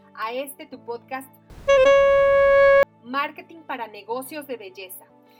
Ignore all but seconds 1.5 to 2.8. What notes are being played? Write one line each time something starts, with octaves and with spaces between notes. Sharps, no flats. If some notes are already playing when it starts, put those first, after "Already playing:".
C#5
C5
C#5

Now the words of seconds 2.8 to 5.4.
Marketing para Negocios de Belleza.